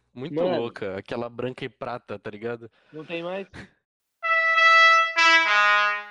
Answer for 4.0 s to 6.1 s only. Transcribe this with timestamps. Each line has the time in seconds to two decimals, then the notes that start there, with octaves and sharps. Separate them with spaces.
4.24 E5
4.56 E5
5.17 E4
5.46 G#3